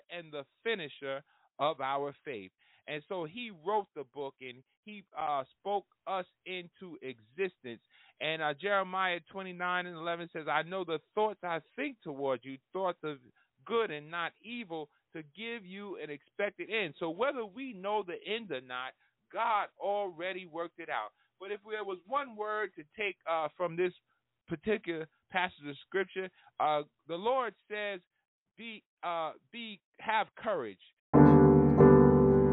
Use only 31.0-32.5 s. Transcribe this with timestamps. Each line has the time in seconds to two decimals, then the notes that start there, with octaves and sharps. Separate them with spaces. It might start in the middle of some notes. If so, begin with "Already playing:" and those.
31.13 D#2 D3 G3 B3 D4
31.77 D#2 D3 G3 B3 D4